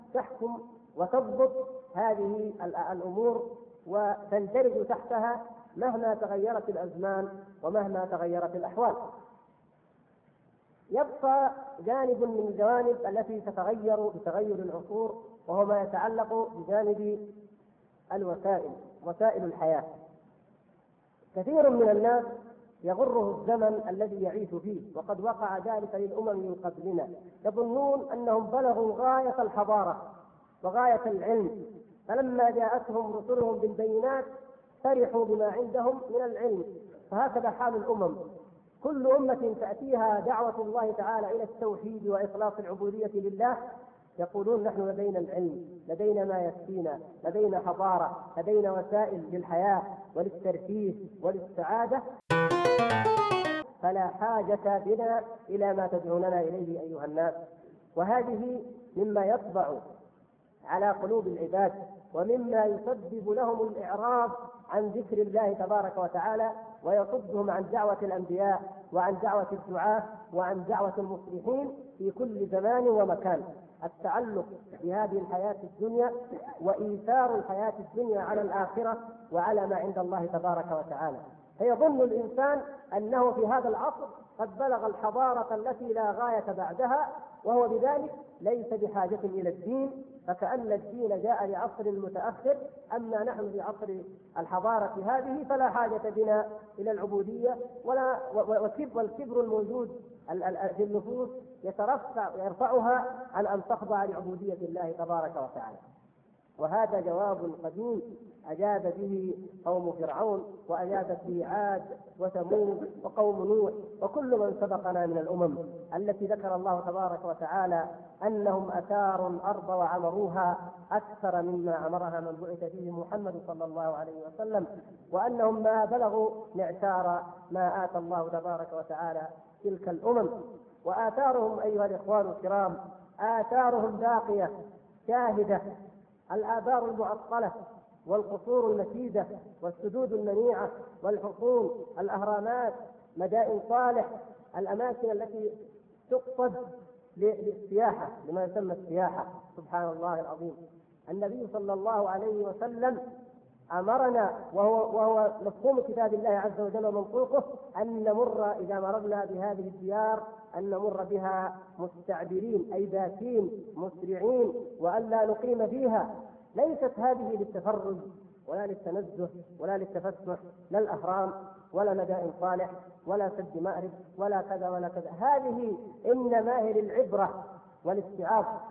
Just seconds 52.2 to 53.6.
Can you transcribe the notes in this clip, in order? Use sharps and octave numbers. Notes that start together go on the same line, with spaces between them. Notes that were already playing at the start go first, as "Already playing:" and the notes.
E3
F4
B4
A#3
A2
A4
G#4
F#4
D#4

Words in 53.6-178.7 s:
فلا حاجة بنا إلى ما تدعوننا إليه أيها الناس. وهذه مما يطبع على قلوب العباد ومما يسبب لهم الإعراض عن ذكر الله تبارك وتعالى ويصدهم عن دعوة الأنبياء وعن دعوة الدعاة وعن دعوة المصلحين في كل زمان ومكان. التعلق بهذه الحياة الدنيا وإيثار الحياة الدنيا على الآخرة وعلى ما عند الله تبارك وتعالى. فيظن الإنسان أنه في هذا العصر قد بلغ الحضارة التي لا غاية بعدها وهو بذلك ليس بحاجة إلى الدين فكأن الدين جاء لعصر متأخر أما نحن في عصر الحضارة هذه فلا حاجة بنا إلى العبودية ولا والكبر الموجود في النفوس يترفع يرفعها عن أن تخضع لعبودية الله تبارك وتعالى. وهذا جواب قديم أجاب به قوم فرعون وأجابت به عاد وثمود وقوم نوح وكل من سبقنا من الأمم التي ذكر الله تبارك وتعالى أنهم أثاروا الأرض وعمروها أكثر مما عمرها من بعث فيه محمد صلى الله عليه وسلم وأنهم ما بلغوا معشار ما آتى الله تبارك وتعالى تلك الأمم. وآثارهم أيها الإخوان الكرام آثارهم باقية شاهدة الآبار المعطلة والقصور المكيدة والسدود المنيعة والحصون الأهرامات مدائن صالح الأماكن التي تقصد للسياحة لما يسمى السياحة سبحان الله العظيم. النبي صلى الله عليه وسلم أمرنا وهو وهو مفهوم كتاب الله عز وجل ومنطوقه أن نمر إذا مررنا بهذه الديار أن نمر بها مستعبرين أي باكين مسرعين والا نقيم فيها. ليست هذه للتفرج ولا للتنزه ولا للتفسح لا الأهرام. ولا مدائن صالح ولا سد مأرب ولا كذا ولا كذا. هذه إنما هي للعبرة والاستعاف